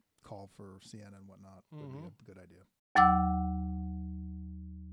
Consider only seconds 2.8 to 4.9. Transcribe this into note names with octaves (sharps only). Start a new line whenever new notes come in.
D#2 F#3 F#5 D6 E6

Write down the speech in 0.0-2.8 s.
call for Sienna and whatnot would be a good idea.